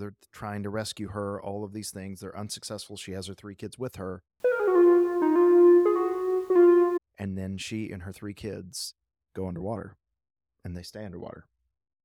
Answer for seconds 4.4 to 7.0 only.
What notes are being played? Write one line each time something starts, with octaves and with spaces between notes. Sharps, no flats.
B4
A#4
G#4
F#4
F4
D#4
F4
G#4
F#4
F#4
F4